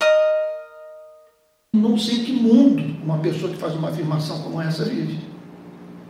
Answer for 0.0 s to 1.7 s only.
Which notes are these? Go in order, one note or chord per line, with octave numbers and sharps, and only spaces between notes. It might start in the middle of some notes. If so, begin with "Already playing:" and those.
A#4 D#5 D#6